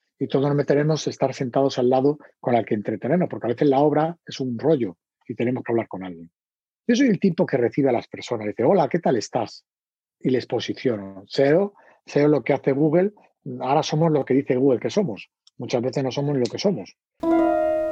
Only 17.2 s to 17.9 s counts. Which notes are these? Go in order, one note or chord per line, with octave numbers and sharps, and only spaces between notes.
E4
F5
D#5